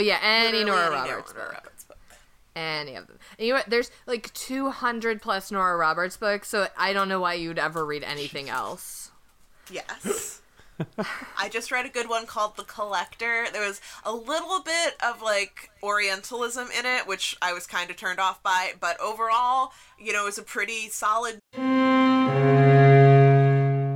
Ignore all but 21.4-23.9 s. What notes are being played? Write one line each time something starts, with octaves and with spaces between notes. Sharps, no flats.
C4
C#3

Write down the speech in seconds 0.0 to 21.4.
yeah, any Literally Nora Roberts book. Roberts book. Any of them. And you know what? There's like 200 plus Nora Roberts books, so I don't know why you'd ever read anything else. Yes. I just read a good one called The Collector. There was a little bit of like Orientalism in it, which I was kind of turned off by, but overall, you know, it was a pretty solid